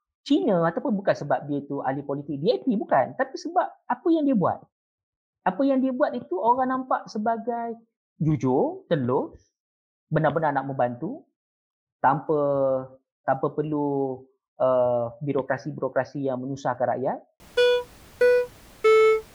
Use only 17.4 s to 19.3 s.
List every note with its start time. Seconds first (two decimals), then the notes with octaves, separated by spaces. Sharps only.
17.58 B4
18.21 B4
18.84 A4